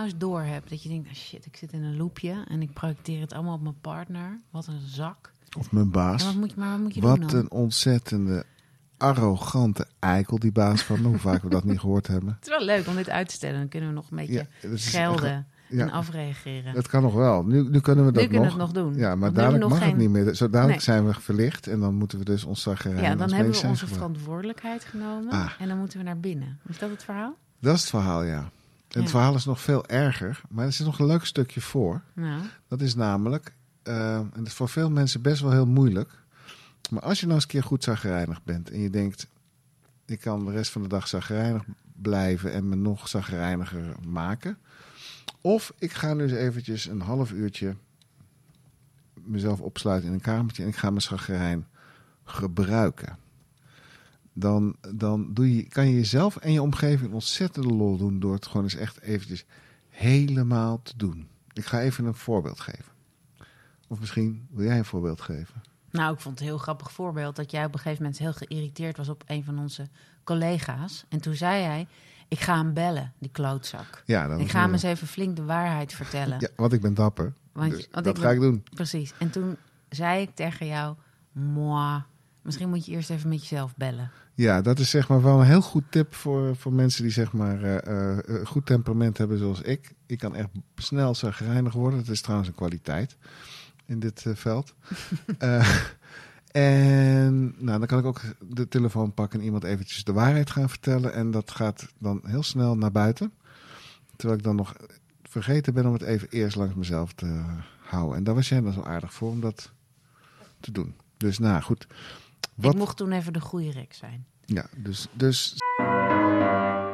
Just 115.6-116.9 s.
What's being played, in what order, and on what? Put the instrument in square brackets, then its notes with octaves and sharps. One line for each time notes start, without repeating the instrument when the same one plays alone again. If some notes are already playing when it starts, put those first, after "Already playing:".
Already playing: [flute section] B4
[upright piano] G2 B2
[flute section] D5
[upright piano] G#2
[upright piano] G2 [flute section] G4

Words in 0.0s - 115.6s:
eens door hebt, dat je denkt, ah, shit, ik zit in een loopje en ik projecteer het allemaal op mijn partner. Wat een zak. Of mijn baas. En wat moet je, maar wat moet je Wat doen dan? een ontzettende, arrogante eikel, die baas van me. Hoe vaak we dat niet gehoord hebben. Het is wel leuk om dit uit te stellen. Dan kunnen we nog een beetje Ja, echt- ja. en afreageren. Dat kan nog wel. Nu, nu kunnen we dat Nu kunnen nog. het nog doen. Ja, maar dadelijk mag het niet meer. Zo dadelijk Nee. zijn we verlicht en dan moeten we dus ons zagrijn ja, dan hebben we onze verantwoordelijkheid genomen Ah. en dan moeten we naar binnen. Is dat het verhaal? Dat is het verhaal, ja. En Ja. het verhaal is nog veel erger, maar er zit nog een leuk stukje voor. Nou, Dat is namelijk, eh, en dat is voor veel mensen best wel heel moeilijk. Maar als je nou eens een keer goed zagrijnig bent en je denkt, ik kan de rest van de dag zagrijnig blijven en me nog zagrijniger maken. Of ik ga nu eens eventjes een half uurtje mezelf opsluiten in een kamertje en ik ga mijn zagrijn gebruiken. Dan, dan doe je, kan je jezelf en je omgeving ontzettende lol doen door het gewoon eens echt eventjes helemaal te doen. Ik ga even een voorbeeld geven. Of misschien wil jij een voorbeeld geven? Nou, ik vond het een heel grappig voorbeeld dat jij op een gegeven moment heel geïrriteerd was op een van onze collega's. En toen zei hij, ik ga hem bellen, die klootzak. Ja, dan Ik ga hem eens even flink de waarheid vertellen. Ja, want ik ben dapper. Want- Dus want dat ik ga ben- ik doen. Precies. En toen zei ik tegen jou, moi, misschien moet je eerst even met jezelf bellen. Ja, dat is zeg maar wel een heel goed tip voor, voor mensen die zeg maar eh, eh, goed temperament hebben zoals ik. Ik kan echt snel zagrijnig worden. Dat is trouwens een kwaliteit in dit eh, veld. Eh, en nou, dan kan ik ook de telefoon pakken en iemand eventjes de waarheid gaan vertellen. En dat gaat dan heel snel naar buiten. Terwijl ik dan nog vergeten ben om het even eerst langs mezelf te houden. En daar was jij dan zo aardig voor om dat te doen. Dus nou goed. Wat, Ik mocht toen even de goede rek zijn. ja, dus, dus